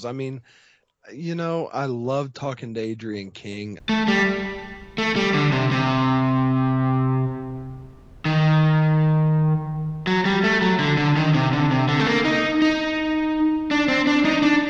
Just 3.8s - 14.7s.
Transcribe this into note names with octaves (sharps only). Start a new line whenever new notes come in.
A3
G3
A3
G3
D3
C3
C3
D#3
F#3
G3
A3
F#3
D3
D3
D#3
C3
D3
C3
D3
A3
A#3
D#4
D#4
D4
C4
D4
D#4
D4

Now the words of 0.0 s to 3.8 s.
I mean, you know, I love talking to Adrienne King.